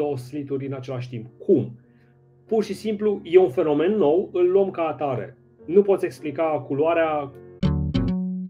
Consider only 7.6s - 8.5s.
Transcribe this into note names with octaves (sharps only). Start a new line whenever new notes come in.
D#2 D3 F#3
F#1 A#2 F#3 C4
F#3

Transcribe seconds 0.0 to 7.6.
două slituri în același timp. Cum? Pur și simplu e un fenomen nou, îl luăm ca atare. Nu poți explica culoarea